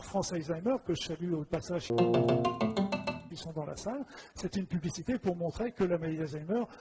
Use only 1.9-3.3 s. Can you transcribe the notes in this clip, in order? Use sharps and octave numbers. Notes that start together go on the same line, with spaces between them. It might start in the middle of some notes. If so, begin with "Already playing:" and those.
Already playing: A#2
F3
C3
C3
F4
A2
G3
D4
D4